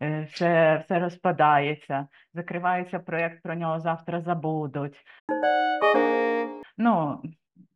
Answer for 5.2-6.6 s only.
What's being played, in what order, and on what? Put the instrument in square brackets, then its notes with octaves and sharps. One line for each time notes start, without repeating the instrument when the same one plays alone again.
[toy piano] D#4 C5
[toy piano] D5 [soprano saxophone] F#5
[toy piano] G#4 G#5 C#6 [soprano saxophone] D#5
[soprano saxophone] A#3 [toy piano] D4 C5 F#5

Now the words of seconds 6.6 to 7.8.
Ну